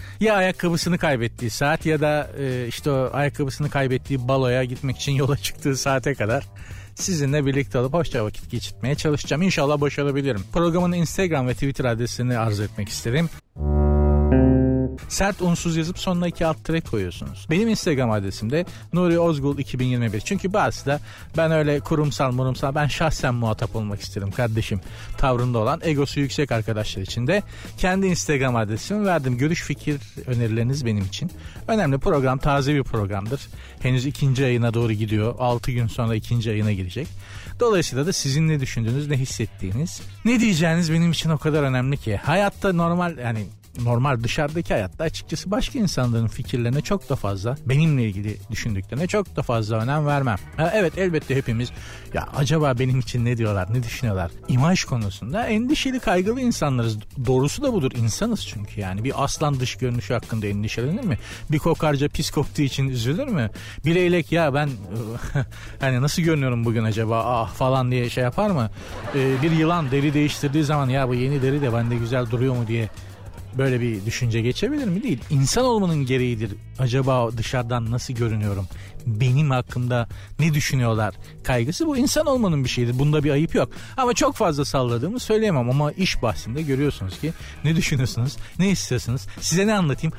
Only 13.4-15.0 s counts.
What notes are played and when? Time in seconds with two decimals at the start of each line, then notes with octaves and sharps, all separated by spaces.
13.60 D2
14.32 C3